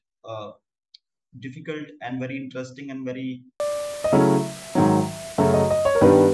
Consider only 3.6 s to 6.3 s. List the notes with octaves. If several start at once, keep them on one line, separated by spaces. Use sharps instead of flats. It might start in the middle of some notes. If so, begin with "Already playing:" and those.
Already playing: D5
D#5
C#3 F#3 A3 C#4 E4 E5
G#2 D#3 F#3
F#2 C#3 F#3 A3 E5
D#5
D#5
C#5
A#4
G2 D#3 G3 B3 D4 B4